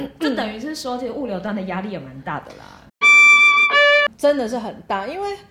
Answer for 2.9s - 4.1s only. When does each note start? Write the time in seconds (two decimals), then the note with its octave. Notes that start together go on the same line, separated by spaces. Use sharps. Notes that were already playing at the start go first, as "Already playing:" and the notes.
3.02 D6
3.72 D5